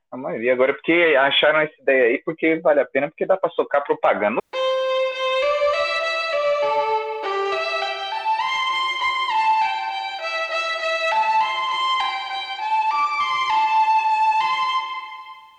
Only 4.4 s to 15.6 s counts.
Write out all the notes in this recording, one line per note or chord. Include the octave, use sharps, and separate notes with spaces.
C5
C5
D5
E5
E5
D5
A4
G4
E5
G5
A5
C6
C6
C6
A5
G5
G5
E5
E5
E5
A5
C6
C6
G5
G5
A5
D6
C6
A5
A5
C6